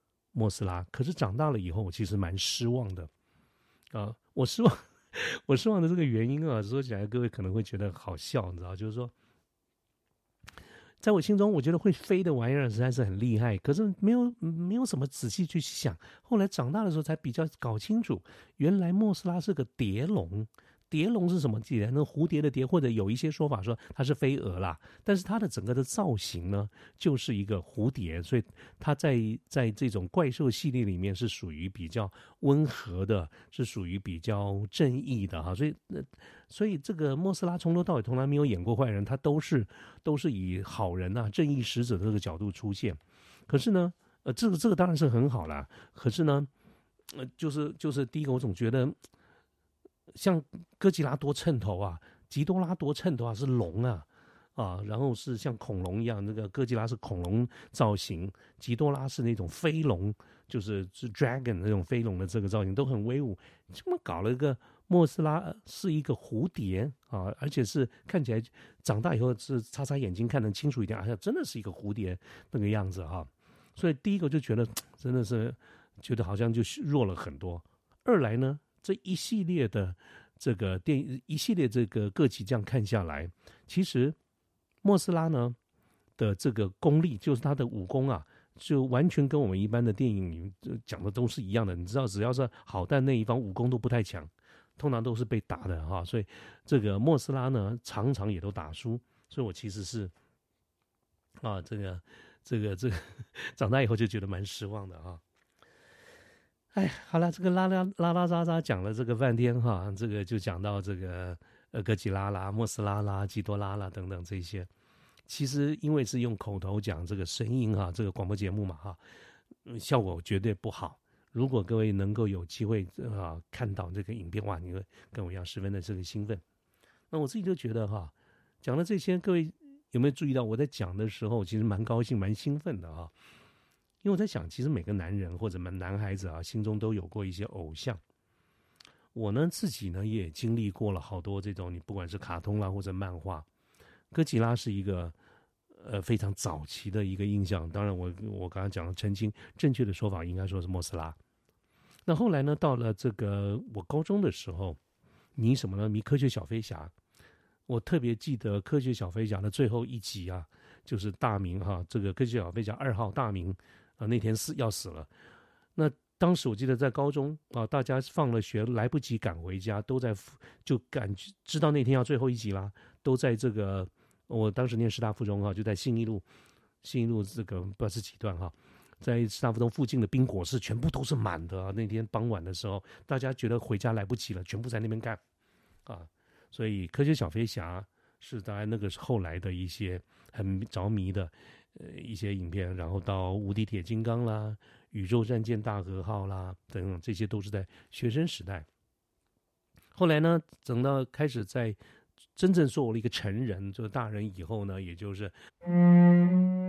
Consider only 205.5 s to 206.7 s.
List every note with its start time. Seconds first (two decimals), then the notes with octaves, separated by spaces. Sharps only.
205.65 F3
206.32 F#3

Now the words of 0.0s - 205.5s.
莫斯拉，可是长大了以后，我其实蛮失望的啊，我失望，我失望的这个原因啊，说起来各位可能会觉得好笑，你知道，就是说。在我心中，我觉得会飞的玩意儿实在是很厉害，可是没有没有什么仔细去想。后来长大的时候才比较搞清楚，原来莫斯拉是个蝶龙。蝶龙是什么？记得那蝴蝶的蝶，或者有一些说法说它是飞蛾啦。但是它的整个的造型呢，就是一个蝴蝶，所以它在在这种怪兽系列里面是属于比较温和的，是属于比较正义的哈。所以那所以这个莫斯拉从头到尾从来没有演过坏人，他都是都是以好人呐、正义使者的这个角度出现。可是呢，呃，这个这个当然是很好啦。可是呢，呃，就是就是第一个，我总觉得。像哥吉拉多衬头啊，吉多拉多衬头啊，是龙啊，啊，然后是像恐龙一样，那个哥吉拉是恐龙造型，吉多拉是那种飞龙，就是是 dragon 那种飞龙的这个造型都很威武。这么搞了一个莫斯拉是一个蝴蝶啊，而且是看起来长大以后是擦擦眼睛看得清楚一点，好像真的是一个蝴蝶那个样子哈。所以第一个就觉得真的是觉得好像就弱了很多。二来呢？这一系列的这个电影，一系列这个各级这样看下来，其实莫斯拉呢的这个功力，就是他的武功啊，就完全跟我们一般的电影里讲的都是一样的。你知道，只要是好，但那一方武功都不太强，通常都是被打的哈。所以这个莫斯拉呢，常常也都打输。所以我其实是啊，这个这个这个长大以后就觉得蛮失望的哈。哎，好了，这个拉拉拉拉扎扎讲了这个半天哈，这个就讲到这个呃哥吉拉啦、莫斯拉啦、基多拉啦等等这些。其实因为是用口头讲这个声音哈，这个广播节目嘛哈，效果绝对不好。如果各位能够有机会啊看到这个影片的话，你会跟我一样十分的这个兴奋。那我自己就觉得哈，讲了这些，各位有没有注意到我在讲的时候，其实蛮高兴、蛮兴奋的哈。因为我在想，其实每个男人或者们男孩子啊，心中都有过一些偶像。我呢自己呢也经历过了好多这种，你不管是卡通啦或者漫画，哥吉拉是一个呃非常早期的一个印象。当然，我我刚刚讲了澄清，正确的说法应该说是莫斯拉。那后来呢，到了这个我高中的时候，迷什么呢？迷科学小飞侠。我特别记得科学小飞侠的最后一集啊，就是大明哈，这个科学小飞侠二号大明。啊，那天死要死了。那当时我记得在高中啊，大家放了学来不及赶回家，都在就感知道那天要最后一集啦，都在这个我当时念师大附中哈，就在信义路，信义路这个不知道是几段哈，在师大附中附近的冰果室全部都是满的啊。那天傍晚的时候，大家觉得回家来不及了，全部在那边干啊。所以科学小飞侠是当然那个后来的一些很着迷的。呃，一些影片，然后到无敌铁金刚啦、宇宙战舰大和号啦等等，这些都是在学生时代。后来呢，等到开始在真正做了一个成人，就是大人以后呢，也就是